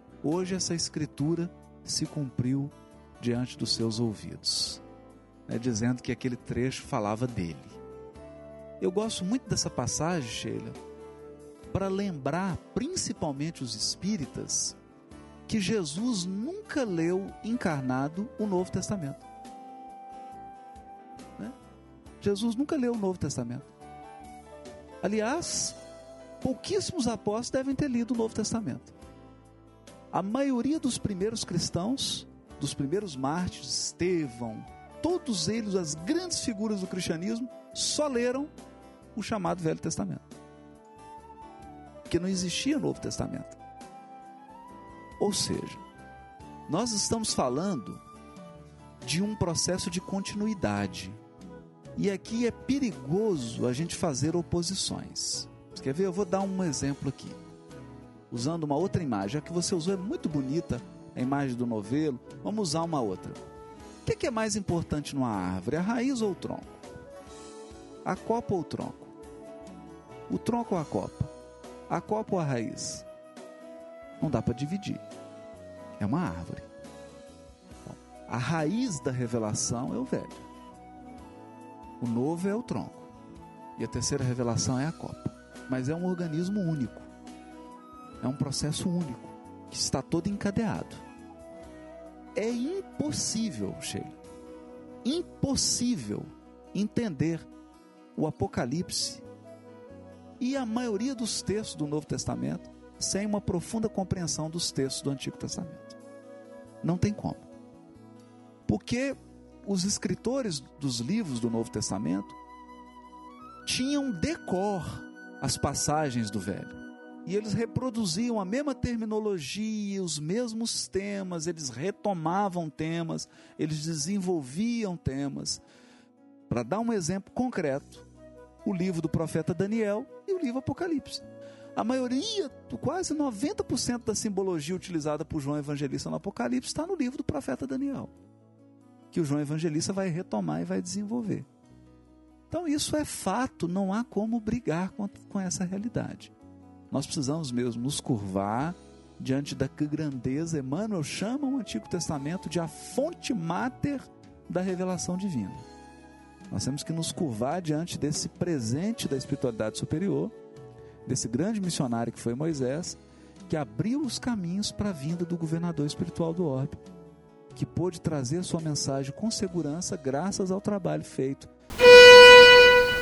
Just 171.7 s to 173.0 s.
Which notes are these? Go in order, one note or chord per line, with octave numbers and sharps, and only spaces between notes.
B4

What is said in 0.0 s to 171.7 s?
Hoje essa escritura se cumpriu diante dos seus ouvidos, né, dizendo que aquele trecho falava dele. Eu gosto muito dessa passagem, Sheila, para lembrar principalmente os espíritas que Jesus nunca leu encarnado o Novo Testamento. Né? Jesus nunca leu o Novo Testamento. Aliás, pouquíssimos apóstolos devem ter lido o Novo Testamento. A maioria dos primeiros cristãos, dos primeiros mártires, Estevão, todos eles, as grandes figuras do cristianismo, só leram o chamado Velho Testamento. Porque não existia Novo Testamento. Ou seja, nós estamos falando de um processo de continuidade. E aqui é perigoso a gente fazer oposições. Quer ver? Eu vou dar um exemplo aqui usando uma outra imagem. A que você usou é muito bonita, a imagem do novelo. Vamos usar uma outra. O que é mais importante numa árvore, a raiz ou o tronco? A copa ou o tronco? O tronco ou a copa? A copa ou a raiz? Não dá para dividir. É uma árvore. A raiz da revelação é o velho. O novo é o tronco. E a terceira revelação é a copa. Mas é um organismo único. É um processo único que está todo encadeado. É impossível, Sheila, impossível entender o Apocalipse e a maioria dos textos do Novo Testamento sem uma profunda compreensão dos textos do Antigo Testamento. Não tem como. Porque os escritores dos livros do Novo Testamento tinham decor as passagens do Velho. E eles reproduziam a mesma terminologia, os mesmos temas, eles retomavam temas, eles desenvolviam temas. Para dar um exemplo concreto, o livro do profeta Daniel e o livro Apocalipse. A maioria, quase 90% da simbologia utilizada por João Evangelista no Apocalipse está no livro do profeta Daniel, que o João Evangelista vai retomar e vai desenvolver. Então, isso é fato, não há como brigar com, essa realidade. Nós precisamos mesmo nos curvar diante da grandeza. Emmanuel chama o Antigo Testamento de a fonte máter da revelação divina. Nós temos que nos curvar diante desse presente da espiritualidade superior, desse grande missionário que foi Moisés, que abriu os caminhos para a vinda do governador espiritual do orbe, que pôde trazer sua mensagem com segurança graças ao trabalho feito